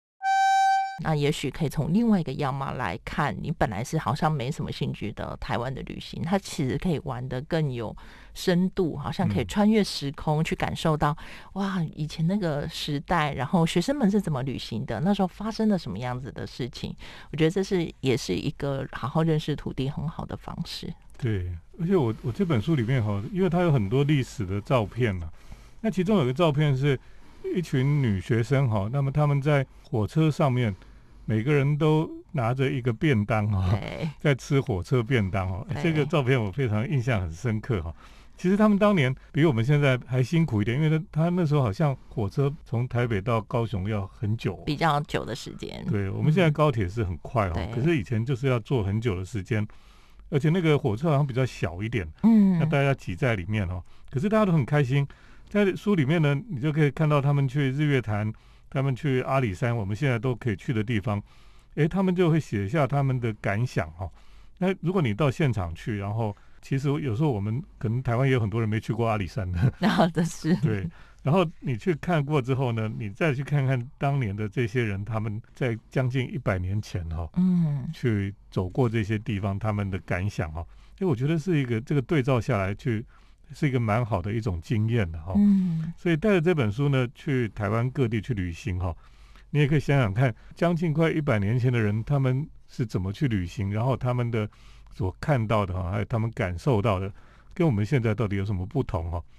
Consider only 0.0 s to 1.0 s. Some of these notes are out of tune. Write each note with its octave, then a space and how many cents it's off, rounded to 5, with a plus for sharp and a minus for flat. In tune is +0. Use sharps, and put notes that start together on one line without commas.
G5 -20